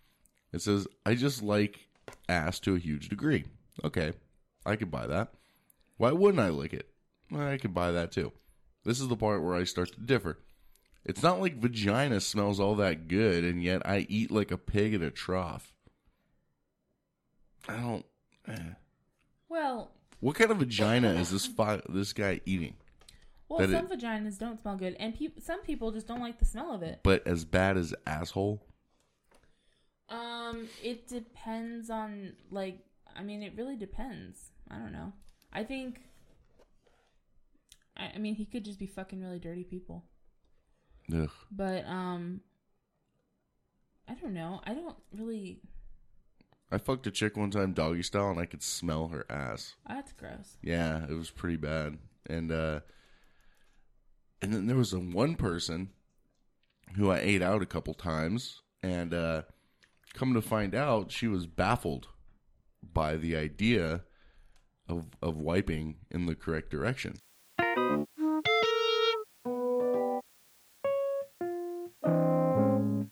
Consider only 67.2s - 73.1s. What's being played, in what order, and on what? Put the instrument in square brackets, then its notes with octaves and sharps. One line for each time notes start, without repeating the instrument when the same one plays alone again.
[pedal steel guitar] F4 A#4
[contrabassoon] B2 [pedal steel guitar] C5 B5 D#6
[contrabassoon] D2
[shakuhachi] D#4
[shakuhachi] A4 [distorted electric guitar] F5
[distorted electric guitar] A#4
[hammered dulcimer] B3
D5
G4
[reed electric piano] C#5
F4
[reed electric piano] E3 D4 D#5 [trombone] C4
[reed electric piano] A2 G#3 C#4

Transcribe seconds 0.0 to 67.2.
It says, I just like ass to a huge degree. Okay, I could buy that. Why wouldn't I like it? I could buy that too. This is the part where I start to differ. It's not like vagina smells all that good, and yet I eat like a pig at a trough. I don't. Eh. well What kind of vagina is this fi- this guy eating? Well some it- vaginas don't smell good and peop some people just don't like the smell of it But as bad as asshole? um it depends on like i mean it really depends i don't know i think I, I mean he could just be fucking really dirty people Ugh. But um I don't know. I don't really I fucked a chick one time doggy style and I could smell her ass. that's gross. Yeah, it was pretty bad. And uh and then there was a one person who I ate out a couple times and uh come to find out she was baffled by the idea of of wiping in the correct direction.